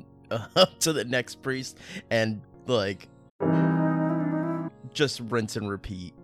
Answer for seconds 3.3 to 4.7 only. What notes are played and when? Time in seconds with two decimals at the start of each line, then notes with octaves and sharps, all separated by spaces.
3.40 C3 E3 G3 D#4
4.10 E4
4.20 D4
4.32 D#4
4.43 E4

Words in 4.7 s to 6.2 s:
just rinse and repeat.